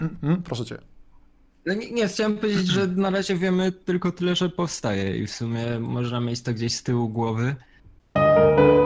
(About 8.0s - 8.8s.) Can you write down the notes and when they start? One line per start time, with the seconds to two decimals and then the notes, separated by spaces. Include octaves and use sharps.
8.15 D2 D#5
8.36 D2 A#4
8.58 D3 B4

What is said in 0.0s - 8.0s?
Mm, proszę cię. No nie, nie, chciałem powiedzieć, że na razie wiemy tylko tyle, że powstaje i w sumie można mieć to gdzieś z tyłu głowy.